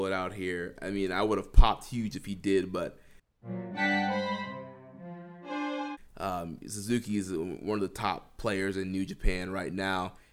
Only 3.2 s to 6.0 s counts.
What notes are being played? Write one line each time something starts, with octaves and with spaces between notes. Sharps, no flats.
A#2 F3 F#3
G2 D4 F#5 G5 A5 B6
G#3 C5 B5
C3
F3
D4 C5 G#5